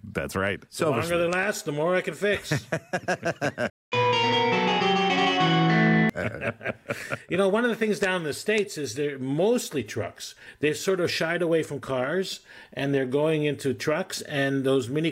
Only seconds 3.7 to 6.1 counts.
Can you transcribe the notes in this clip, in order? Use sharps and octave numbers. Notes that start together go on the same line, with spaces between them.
A#2 B4
A#4
B3
A#4
F#3 A4
G#4
F#3 G4
G4
C#4 F#4
G4
F#4
E3 F#4
A3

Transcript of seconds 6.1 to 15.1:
you know, one of the things down in the States is they're mostly trucks. They've sort of shied away from cars and they're going into trucks and those mini